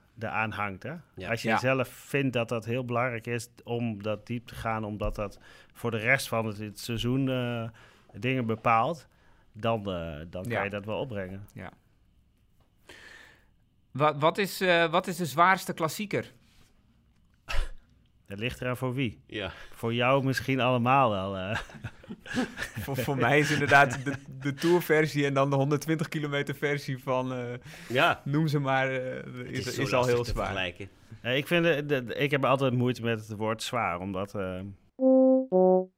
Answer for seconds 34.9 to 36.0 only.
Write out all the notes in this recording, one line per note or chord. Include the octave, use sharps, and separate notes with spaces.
C4
F#3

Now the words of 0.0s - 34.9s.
eraan hangt. Hè? Ja. Als je Ja. zelf vindt dat dat heel belangrijk is om dat diep te gaan, omdat dat voor de rest van het, het seizoen eh, dingen bepaalt, dan, eh, dan kan Ja. je dat wel opbrengen. Wat, wat, is, eh, wat is de zwaarste klassieker? Dat ligt eraan voor wie. Ja, Voor jou misschien allemaal wel. eh. voor, voor mij is inderdaad de, de Tour-versie en dan de 120 kilometer versie van, eh, ja. noem ze maar, eh, Het is, is al heel te zwaar. vergelijken. Eh, ik, vind, de- ik heb altijd moeite met het woord zwaar, omdat eh,